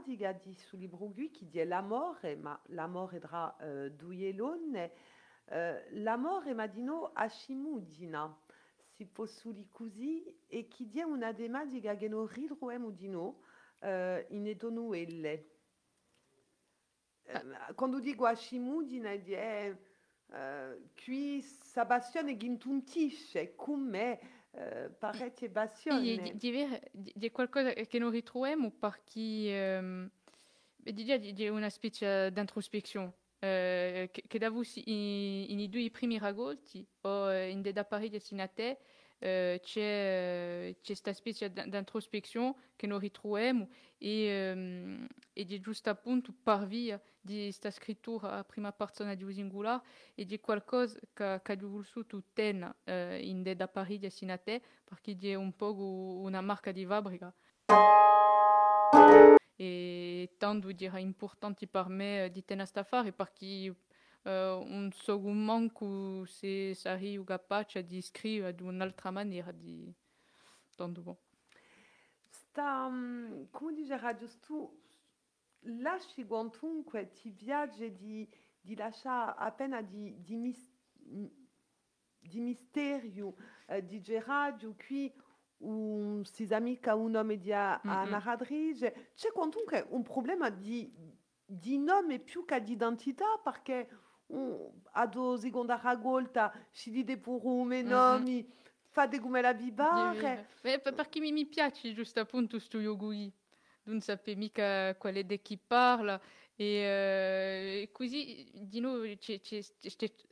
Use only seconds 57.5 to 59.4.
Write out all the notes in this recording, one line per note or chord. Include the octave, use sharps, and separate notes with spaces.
D#5 G#5 C6
D4 G#4 B4
A4 A#5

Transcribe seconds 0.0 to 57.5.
di Gadi sul libro qui chi dice l'amore ma l'amore tra uh, due donne uh, l'amore ma di no a Shimudina si possibile così e chi dice una dema di Gageno ridro e di no uh, in Etonuelle. Uh, quando dico a Shimudina, è uh, qui sa passione gintuntisce, come uh, parecchie passioni. Di, di, qualcosa che non ritroviamo perché um, di, di una specie d'introspezione. Uh, che, che da voi in, in due primi ragolti o in dei pari destinate euh, c'è, c'è questa specie d'introspezione che noi ritroviamo e, um, e di giusto appunto par via di questa scrittura a prima persona di singolare e di qualcosa che, che ho voluto tenere uh, in da Parigi destinate perché è un po' una marca di fabbrica